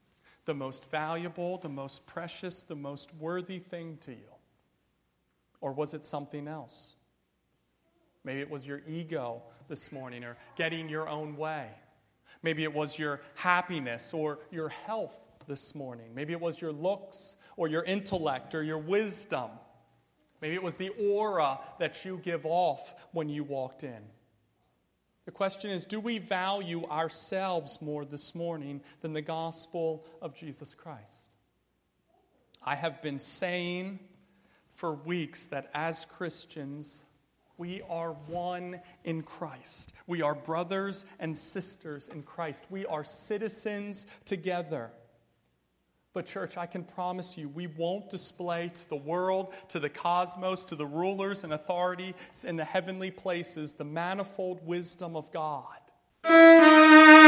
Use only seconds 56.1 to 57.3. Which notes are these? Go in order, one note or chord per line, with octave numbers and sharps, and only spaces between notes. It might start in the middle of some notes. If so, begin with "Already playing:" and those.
E4
D#4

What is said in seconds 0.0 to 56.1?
the most valuable, the most precious, the most worthy thing to you? Or was it something else? Maybe it was your ego this morning or getting your own way. Maybe it was your happiness or your health this morning. Maybe it was your looks or your intellect or your wisdom. Maybe it was the aura that you give off when you walked in. The question is do we value ourselves more this morning than the gospel of Jesus Christ? I have been saying for weeks that as Christians, we are one in Christ. We are brothers and sisters in Christ. We are citizens together. But, church, I can promise you, we won't display to the world, to the cosmos, to the rulers and authorities in the heavenly places the manifold wisdom of God